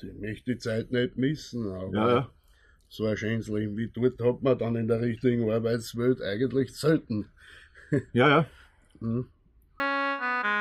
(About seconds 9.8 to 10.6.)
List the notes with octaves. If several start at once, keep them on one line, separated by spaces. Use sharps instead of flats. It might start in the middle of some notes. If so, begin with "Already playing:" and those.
Already playing: C#4
B3
G#3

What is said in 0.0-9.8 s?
Ich möchte die Zeit nicht missen, aber Ja, ja. So ein schönes Leben wie dort hat man dann in der richtigen Arbeitswelt eigentlich selten. Ja, ja. Mhm.